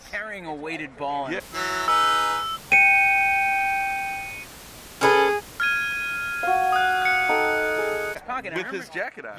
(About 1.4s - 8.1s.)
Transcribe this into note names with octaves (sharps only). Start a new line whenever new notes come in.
E3 F#3 E6
D#4 G#4 B4 E6
G5 C#7 D#7
C#4 G#4 A4 B4
F6 G#6 D#7
F#4 F5
D#6 F#6
F#6 C#7
D#4 A4 G5
G#4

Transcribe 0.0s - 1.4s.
was carrying a weighted ball in yeah.